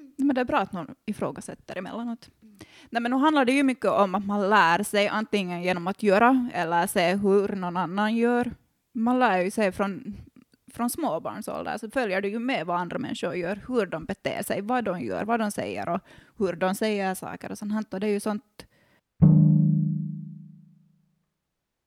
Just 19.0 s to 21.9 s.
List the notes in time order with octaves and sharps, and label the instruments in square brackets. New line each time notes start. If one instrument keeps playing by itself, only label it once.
[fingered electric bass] D#3 F#3 G#3 D4